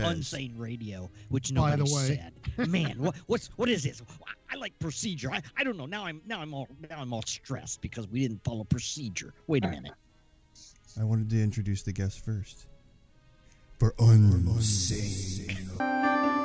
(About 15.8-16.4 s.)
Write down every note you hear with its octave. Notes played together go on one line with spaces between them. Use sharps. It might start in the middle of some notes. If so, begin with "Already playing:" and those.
Already playing: C4 D4 G5
D4 D5
D4